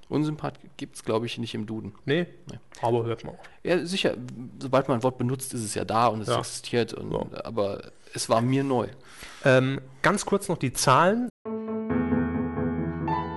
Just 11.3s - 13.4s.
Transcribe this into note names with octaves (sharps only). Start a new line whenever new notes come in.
A3
A3
E2
E2
E2
E2
E3
E3
A5
B5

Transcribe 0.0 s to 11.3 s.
Unsympath gibt es, glaube ich, nicht im Duden. Nee, Nee. aber hört mal auf. Ja, sicher, sobald man ein Wort benutzt, ist es ja da und es Ja. existiert. Und, Ja. Aber es war mir neu. Ähm, ganz kurz noch die Zahlen.